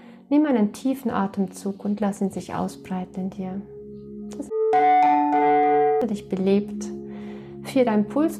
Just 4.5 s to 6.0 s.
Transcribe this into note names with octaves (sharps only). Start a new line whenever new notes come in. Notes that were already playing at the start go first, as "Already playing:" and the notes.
Already playing: A4
D4 F#5
D4 A5
A4 F#5
A4